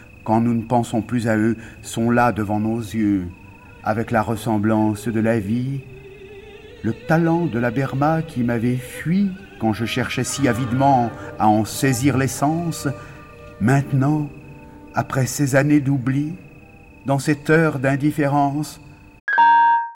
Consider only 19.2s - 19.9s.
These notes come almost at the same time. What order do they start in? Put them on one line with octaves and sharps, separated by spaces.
G#6 G6 A#5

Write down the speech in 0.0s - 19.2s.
quand nous ne pensons plus à eux, sont là devant nos yeux, avec la ressemblance de la vie, le talent de la Berma qui m'avait fui quand je cherchais si avidement à en saisir l'essence, maintenant, après ces années d'oubli, dans cette heure d'indifférence,